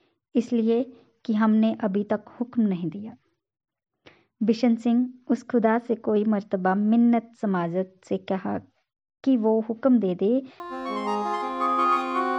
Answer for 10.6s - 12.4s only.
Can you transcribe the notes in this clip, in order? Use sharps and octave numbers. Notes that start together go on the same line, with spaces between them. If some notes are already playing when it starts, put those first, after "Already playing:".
Already playing: F4
C4
G#3 C#6
C6
G#4 A#5
F4
C6
C4
G#4 C#6
F4 C#6
C#6
C4 D#6
F#4 C#6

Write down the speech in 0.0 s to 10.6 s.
इसलिए कि हमने अभी तक हुक्म नहीं दिया। बिशन सिंह उस खुदा से कोई मर्तबा मिन्नत समाजत से कहा कि वो हुक्म दे दे